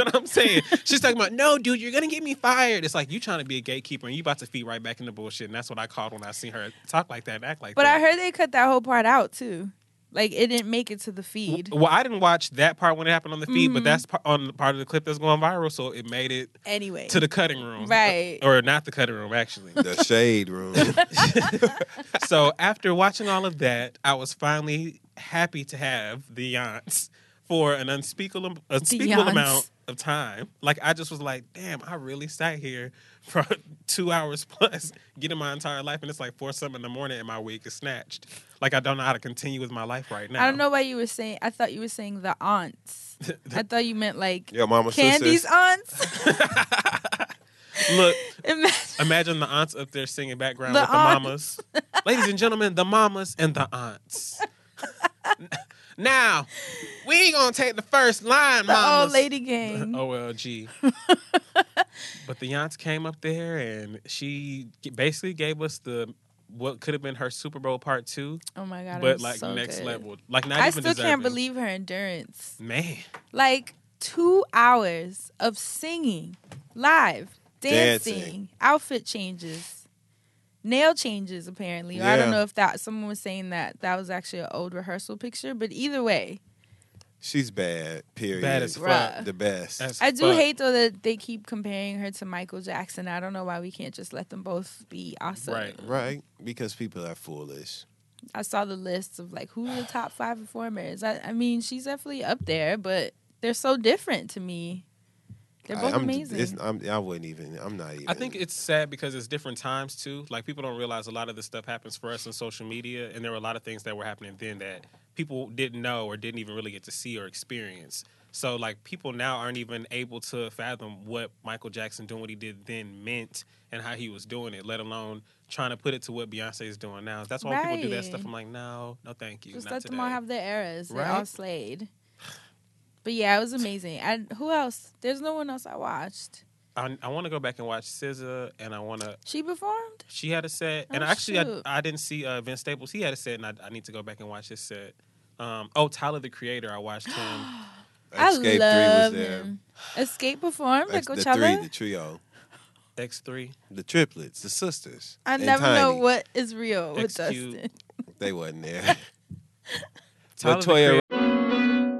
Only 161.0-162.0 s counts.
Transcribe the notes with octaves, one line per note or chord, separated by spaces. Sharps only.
F#3 A#3 B3 C#4 B4
B3 B4